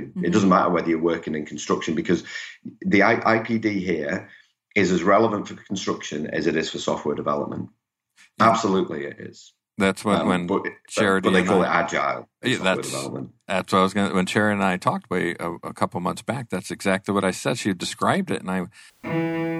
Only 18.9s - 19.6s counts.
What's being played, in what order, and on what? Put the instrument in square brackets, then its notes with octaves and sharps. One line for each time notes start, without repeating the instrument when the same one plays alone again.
[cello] E3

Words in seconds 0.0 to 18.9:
Mm-hmm. It doesn't matter whether you're working in construction because the I- IPD here is as relevant for construction as it is for software development. Yeah. Absolutely, it is. That's when um, when but, Charity. But they call I, it agile. Yeah, that's that's what I was going. When Charity and I talked way a, a, couple months back, that's exactly what I said. She described it, and I, I